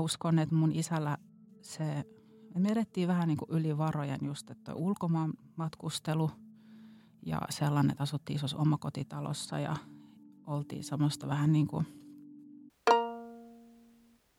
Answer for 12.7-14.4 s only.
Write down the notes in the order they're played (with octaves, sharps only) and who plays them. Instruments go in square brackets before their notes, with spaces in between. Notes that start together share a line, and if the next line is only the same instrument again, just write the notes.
[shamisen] A#3 A#5